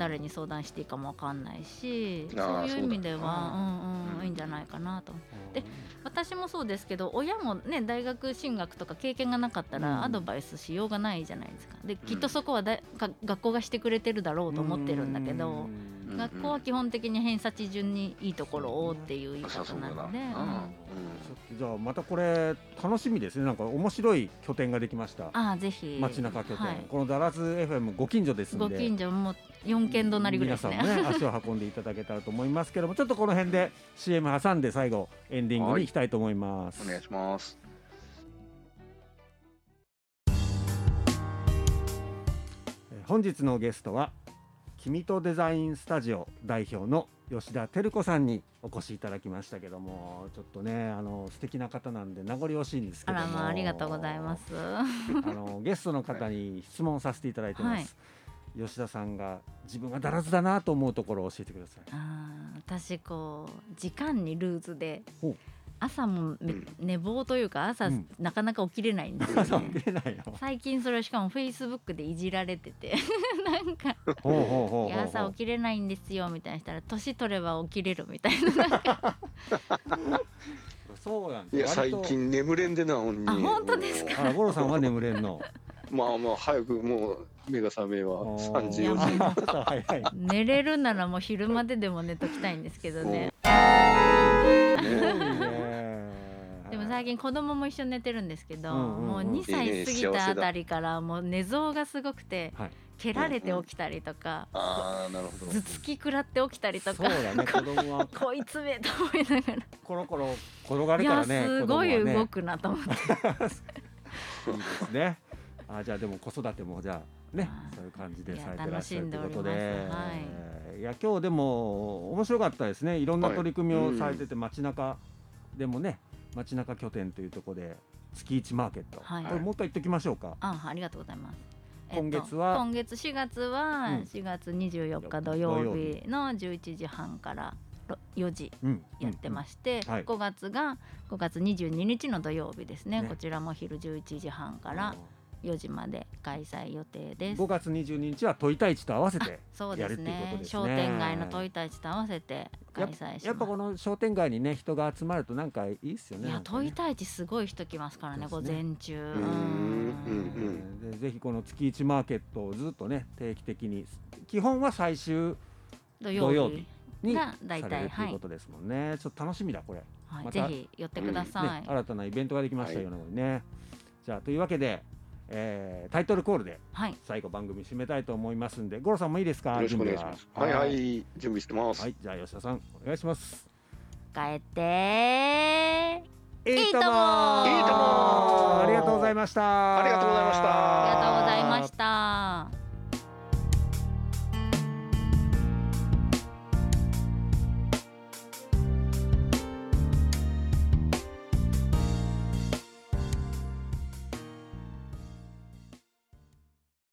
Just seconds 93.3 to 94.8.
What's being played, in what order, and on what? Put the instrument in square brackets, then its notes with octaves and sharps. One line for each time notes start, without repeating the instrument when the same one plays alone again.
[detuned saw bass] F1 [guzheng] G#3 B3 [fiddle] A4 A#5 [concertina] F5 F#5
[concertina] G#4 B4
[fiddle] D#4 C5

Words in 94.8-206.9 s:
ねでも最近子供も一緒に寝てるんですけど、うんうんうん。もう2歳過ぎたあたりからもう寝相がすごくて、はい。蹴られて起きたりとか、ああなるほど。頭突き食らって起きたりとかそうだね子供は。こいつめと思いながら、コロコロ転がるからねすごい動くなと思って、 いいですね。あじゃあでも子育てもじゃあねはいそういう感じでされてらっしゃるということで。楽しんでおります。えーいや今日でも面白かったですね。いろんな取り組みをされてて街中でもね街中拠点というところで月一マーケット、はい。これもう一回言っておきましょうか。あありがとうございます。今月は、今月4月はうん。4月24日土曜日の11時半から ろ4時うん。やってまして、はい。5月が 5月22日の土曜日ですね。ね。こちらも昼11時半から 4時まで開催予定です。5。月22日は問いたい市と合わせてそうですやるっていうことねですね。商店街の問いたい市と合わせて開催します。やっぱこの商店街にね人が集まるとなんかいいですよねいや問いたい市すごい人来ますからねね。前中。うん。うん。でぜひこの月一マーケットをずっとね定期的に基本は最終土曜日土曜日にが大される体はいとい。うことですもんね、ちょっと楽しみだこれ、はい、またぜひ寄ってくださねい、新たなイベントができましたはいようなのにね、じゃあというわけで、えータイトルコールではい。最後番組締めたいと思いますんで五郎さんもいいですか？よろしくお願いします。は。いは準い、準備してます。はい。じゃあ吉田さんお願いします。帰っていいともいいともありがとうございました。ありがとうございました。ありがとうございまし